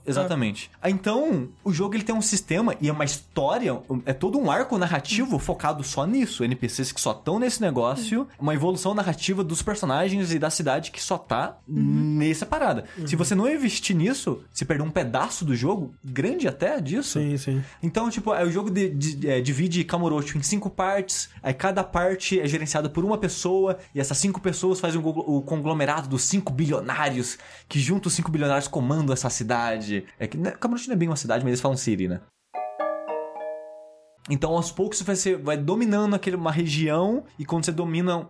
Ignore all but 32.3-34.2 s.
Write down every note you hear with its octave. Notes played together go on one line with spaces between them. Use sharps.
G#4 D#5 F#5 A5
D#4 D5 D#5 G5 G#5 D6
A#4 D#5 E5 G5 A#5 B5
D#5 G#5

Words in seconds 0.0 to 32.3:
Exatamente. Ah, Então, o jogo ele tem um sistema e é uma história, é todo um arco narrativo focado só nisso. NPCs que só estão nesse negócio, uma evolução narrativa dos personagens e da cidade que só tá nessa parada. Se você não investir nisso, se perder um pedaço do jogo, grande até disso. Sim, sim. Então, tipo, é, o jogo de- de- é, divide Kamurocho em cinco partes, aí cada parte é gerenciada por uma pessoa, e essas cinco pessoas fazem o, glo- o conglomerado dos cinco bilionários, que juntos os cinco bilionários comandam essa cidade. É que né, Kamurocho não é bem uma cidade, mas eles falam city, né?